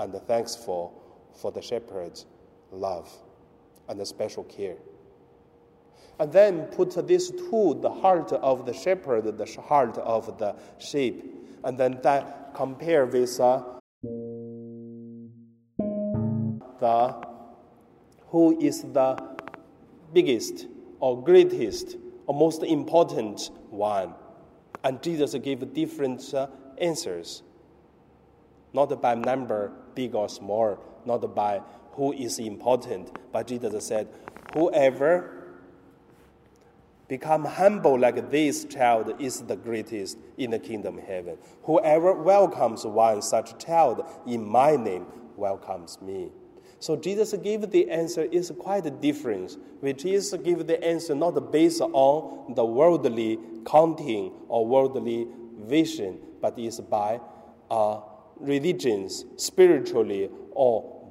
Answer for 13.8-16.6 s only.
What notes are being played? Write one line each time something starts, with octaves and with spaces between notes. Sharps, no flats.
A#2
G#3
A2 C#3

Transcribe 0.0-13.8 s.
and thankful for the shepherd's love and special care. And then put this to the heart of the shepherd, the heart of the sheep. And then that compare with uh,